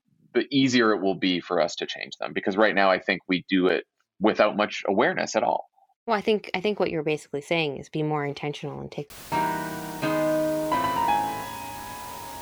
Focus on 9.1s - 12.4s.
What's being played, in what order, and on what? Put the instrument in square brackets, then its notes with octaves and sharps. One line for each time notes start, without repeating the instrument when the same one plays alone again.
[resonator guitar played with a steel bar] E3 G3 A#3 D#4 F#4 [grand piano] A#5
[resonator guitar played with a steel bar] D#3 G#3 B3 D#4 G#4
[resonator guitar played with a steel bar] A2 E3 A3 C4 F4 [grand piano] B5
[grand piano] B5
A#5
G#5